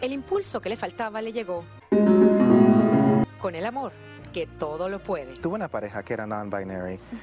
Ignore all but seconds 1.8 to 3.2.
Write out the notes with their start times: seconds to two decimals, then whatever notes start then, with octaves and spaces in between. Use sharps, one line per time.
1.92 G#3
2.06 F#3
2.21 G#3
2.40 B2
2.49 A2
2.78 A2
2.93 C#3
3.06 C#3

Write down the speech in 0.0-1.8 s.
El impulso que le faltaba le llegó